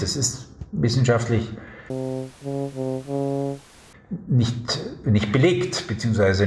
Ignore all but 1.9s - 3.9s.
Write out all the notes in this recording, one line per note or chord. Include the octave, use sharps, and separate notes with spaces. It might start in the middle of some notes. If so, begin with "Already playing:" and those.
Already playing: C3
C#3
C3
C#3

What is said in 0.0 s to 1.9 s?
Das ist wissenschaftlich